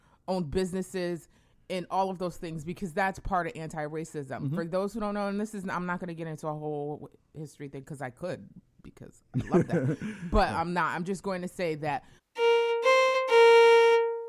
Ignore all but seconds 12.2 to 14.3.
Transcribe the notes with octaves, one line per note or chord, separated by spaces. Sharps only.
A#4
C5
A#4